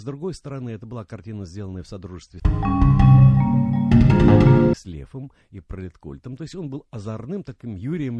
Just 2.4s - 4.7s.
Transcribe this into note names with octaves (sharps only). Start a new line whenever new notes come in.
G#2 D#3
G3 C#4
G#2 C#3
C3 G3 C#4
C#3
G3 A#3
C#3
G3 A#3
A#2 D#3
C3
G#2 A#3 F4 G#4 C5
G2
G#2 D#3
C3
A#3 F4 G#4 C5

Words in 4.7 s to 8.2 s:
с Лефом и Пролеткультом. То есть он был озорным таким Юрием